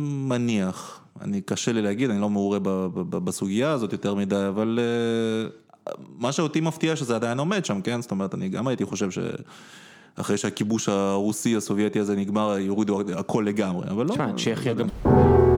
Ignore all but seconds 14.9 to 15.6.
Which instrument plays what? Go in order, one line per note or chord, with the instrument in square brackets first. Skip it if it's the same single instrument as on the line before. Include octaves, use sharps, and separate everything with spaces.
[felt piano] E2 B2 A3 [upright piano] G3
[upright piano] B3
G4
F#4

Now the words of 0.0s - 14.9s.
מניח, אני קשה לי להגיד, אני לא מעורה בסוגיה הזאת יותר מדי, אבל אה, מה שאותי מפתיע שזה עדיין עומד שם, כן? זאת אומרת, אני גם הייתי חושב שאחרי שהכיבוש הרוסי הסובייטי הזה נגמר, יורידו הכל לגמרי, אבל לא. תשמע, צ'כיה גם.